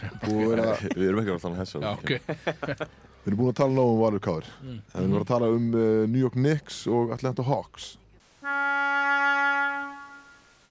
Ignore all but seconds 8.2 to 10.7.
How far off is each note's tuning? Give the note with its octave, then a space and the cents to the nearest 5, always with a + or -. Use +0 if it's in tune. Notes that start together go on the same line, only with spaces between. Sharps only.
C#4 +25